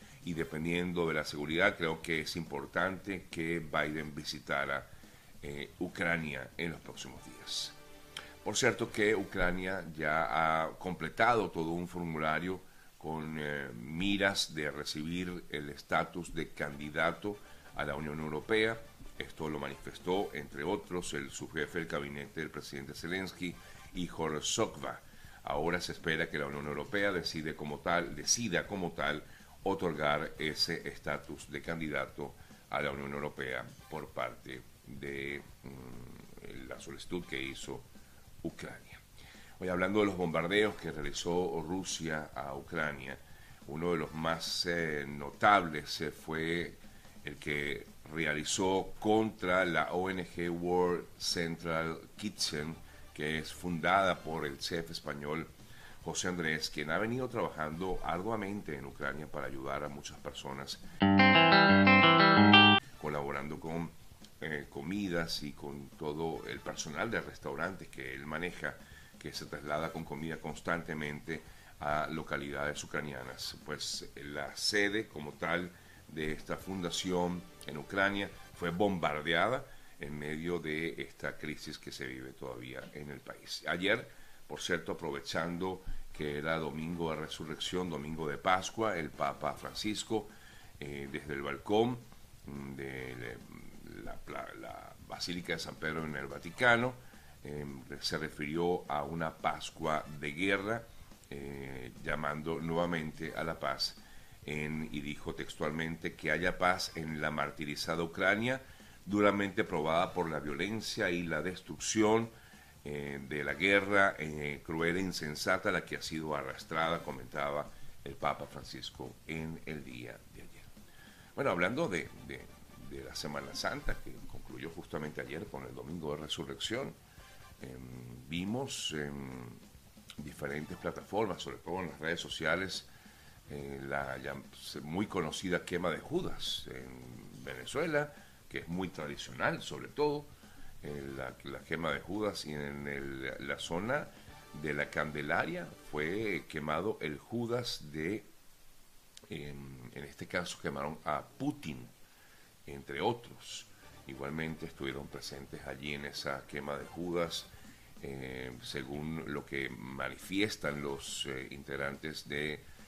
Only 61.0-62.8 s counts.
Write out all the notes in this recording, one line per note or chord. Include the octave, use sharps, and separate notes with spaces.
G2
C4
E3
G3
G2
C4
E3
G3
G#2
G4